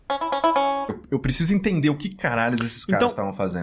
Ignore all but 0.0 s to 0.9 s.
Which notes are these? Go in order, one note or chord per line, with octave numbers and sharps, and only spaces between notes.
C#4
E4
C#4
E4
C#4